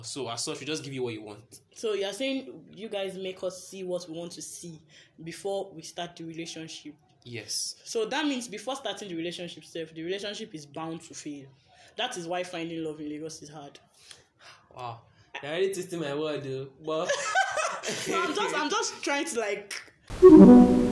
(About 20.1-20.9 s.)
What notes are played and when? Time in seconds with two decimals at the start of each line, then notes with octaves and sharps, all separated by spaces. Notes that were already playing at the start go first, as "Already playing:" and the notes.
20.22 F#4
20.30 D#4
20.38 G3
20.46 B3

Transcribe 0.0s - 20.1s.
So as such, we just give you what you want. So you're saying you guys make us see what we want to see before we start the relationship. Yes. So that means before starting the relationship self, the relationship is bound to fail. That is why finding love in Lagos is hard. Wow. You're already twisting my word, though. But So I'm just I'm just trying to like